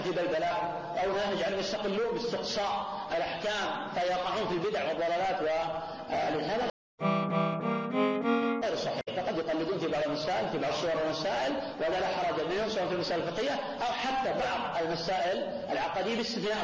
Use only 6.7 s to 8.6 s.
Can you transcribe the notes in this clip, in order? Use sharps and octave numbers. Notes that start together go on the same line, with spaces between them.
E3 G3
E3 G3
G3 A#3
G#3 C4
A#3 C#4